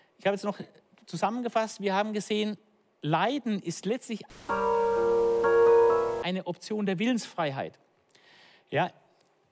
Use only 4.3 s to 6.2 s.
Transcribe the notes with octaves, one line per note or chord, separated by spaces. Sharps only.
G3 A#4 C#5
A#2
A#2 A#4 C#5
B4 D#5
A#2 C#5 E5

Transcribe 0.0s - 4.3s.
Ich habe jetzt noch zusammengefasst, wir haben gesehen, Leiden ist letztlich